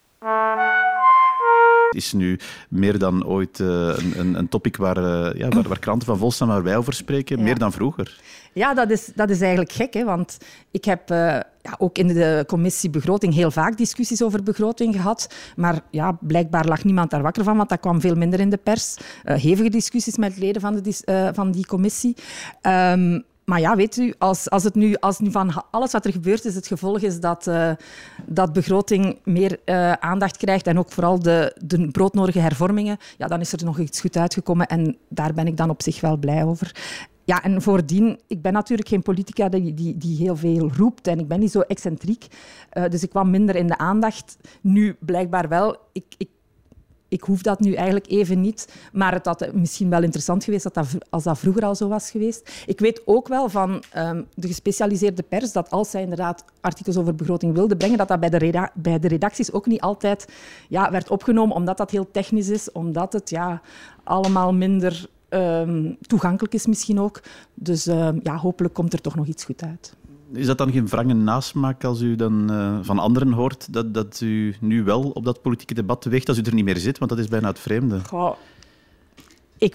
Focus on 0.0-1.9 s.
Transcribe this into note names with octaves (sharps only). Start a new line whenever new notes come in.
A3
F#5
C6
A#4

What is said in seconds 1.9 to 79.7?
is nu meer dan ooit een, een, een, topic waar, ja, waar, waar, kranten van vol staan, waar wij over spreken. Ja. Meer dan vroeger. Ja, dat is, dat is eigenlijk gek, hè, want ik heb ja, ook in de commissie begroting heel vaak discussies over begroting gehad. Maar ja, blijkbaar lag niemand daar wakker van, want dat kwam veel minder in de pers. Uh, hevige discussies met leden van, de, uh, van die commissie. Um, maar ja, weet u, als, als, het nu, als nu van alles wat er gebeurt is, het gevolg is dat, uh, dat begroting meer aandacht krijgt en ook vooral de, de broodnodige hervormingen, ja, dan is er nog iets goed uitgekomen en daar ben ik dan op zich wel blij over. Ja, en voordien, ik ben natuurlijk geen politica die, die, die heel veel roept en ik ben niet zo excentriek. Uh, dus ik kwam minder in de aandacht. Nu blijkbaar wel. Ik, ik, ik hoef dat nu eigenlijk even niet, maar het had misschien wel interessant geweest dat dat, als dat vroeger al zo was geweest. Ik weet ook wel van um, de gespecialiseerde pers dat als zij inderdaad artikels over begroting wilde brengen, dat dat bij de, bij de redacties ook niet altijd ja, werd opgenomen, omdat dat heel technisch is, omdat het ja, allemaal minder um, toegankelijk is misschien ook. Dus uh, ja, hopelijk komt er toch nog iets goed uit. Is dat dan geen wrange nasmaak als u dan uh, van anderen hoort dat, dat u nu wel op dat politieke debat weegt als u er niet meer zit? Want dat is bijna het vreemde. Goh, ik